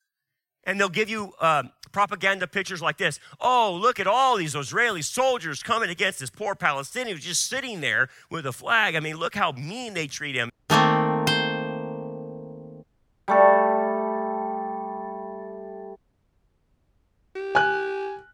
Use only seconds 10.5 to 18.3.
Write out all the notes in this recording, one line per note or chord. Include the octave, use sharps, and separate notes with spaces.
D#3 A3 A#3 C4
C5
G3 A3 A4
G4
G#5 F#6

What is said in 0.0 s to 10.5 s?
And they'll give you uh, propaganda pictures like this. Oh, look at all these Israeli soldiers coming against this poor Palestinian who's just sitting there with a flag. I mean, look how mean they treat him.